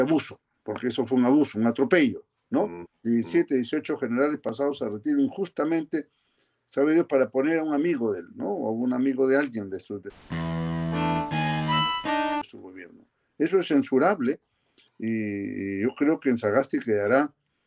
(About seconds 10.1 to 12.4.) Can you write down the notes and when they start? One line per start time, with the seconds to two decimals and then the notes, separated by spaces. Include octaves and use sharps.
10.32 E2
10.92 A3 D4
11.32 D#3 A#3 G#5
11.68 B5 E6
12.05 D4 D#4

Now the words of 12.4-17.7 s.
su gobierno. Eso es censurable y yo creo que en Sagasti quedará